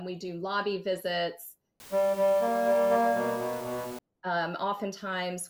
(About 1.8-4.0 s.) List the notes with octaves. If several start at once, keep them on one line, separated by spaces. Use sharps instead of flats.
G3
G3
A#3
G3
A#3
B2
B2
B2